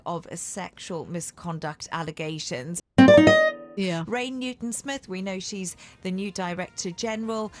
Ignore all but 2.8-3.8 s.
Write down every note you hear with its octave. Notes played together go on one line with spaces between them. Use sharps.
C4
D5
D#4
D#5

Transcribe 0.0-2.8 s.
of a sexual misconduct allegations.